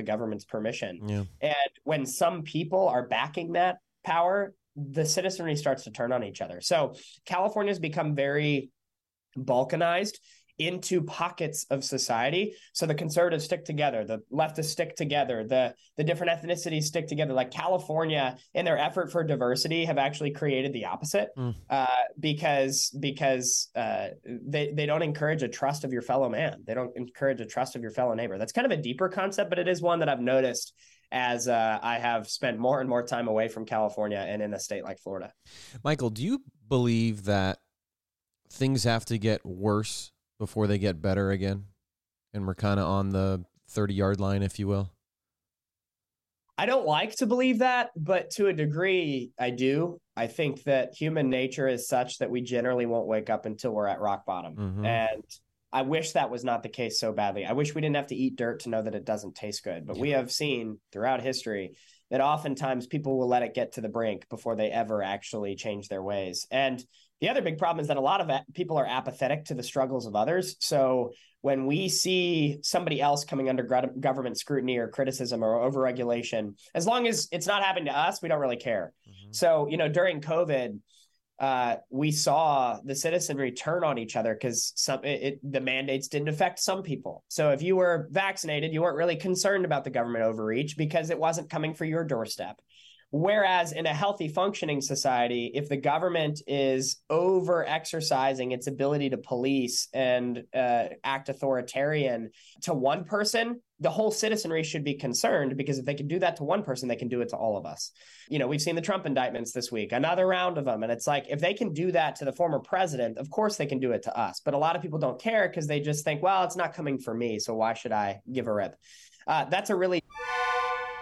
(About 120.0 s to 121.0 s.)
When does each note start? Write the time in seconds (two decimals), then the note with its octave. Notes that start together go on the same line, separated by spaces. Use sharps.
120.11 D6
120.15 A5
120.19 B4
120.24 C6
120.28 F#5